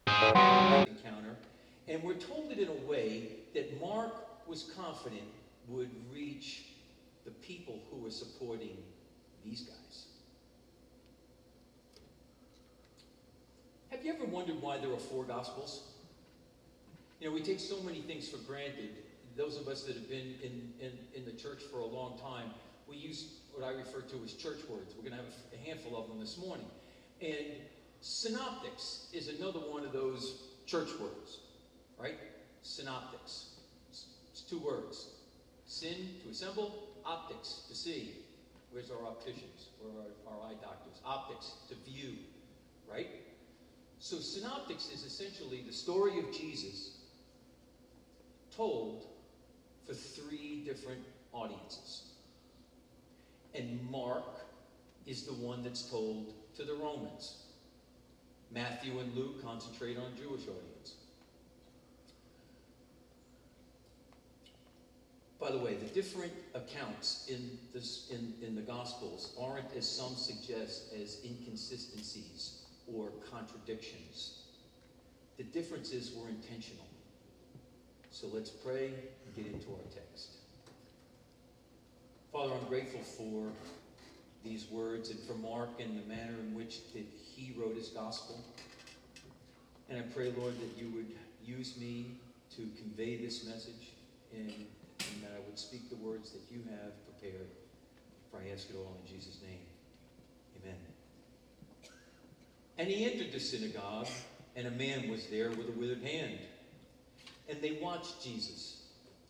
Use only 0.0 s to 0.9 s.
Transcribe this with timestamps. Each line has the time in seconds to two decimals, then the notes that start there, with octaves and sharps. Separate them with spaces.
0.08 G#4 C5
0.21 A2
0.35 G2 F#3 B3 C6
0.71 C#3